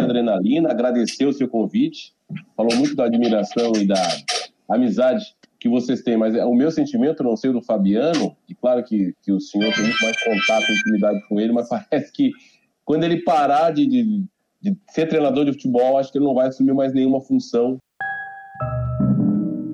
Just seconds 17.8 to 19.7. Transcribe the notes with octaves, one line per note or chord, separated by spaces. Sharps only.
G5 G#6
D2 B2 D#5 E6
C3 D#3 G3 G#3 B3 C#4
F3 G#3 B3 D4
D#4